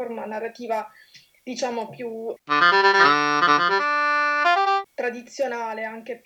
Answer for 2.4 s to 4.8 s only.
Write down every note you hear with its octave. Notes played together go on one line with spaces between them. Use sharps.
D3
F3
G3
G3
G3
F3
D3
F3
D3
F3
G3
D4
F4
G4
G4